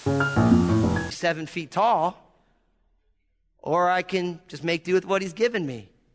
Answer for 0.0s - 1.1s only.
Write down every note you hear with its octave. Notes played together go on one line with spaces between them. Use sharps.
C#3
F6
A#1
F2
A2
F1
G#6